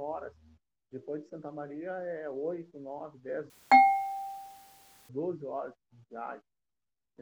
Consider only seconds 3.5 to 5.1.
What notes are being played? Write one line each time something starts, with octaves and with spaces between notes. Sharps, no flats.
G5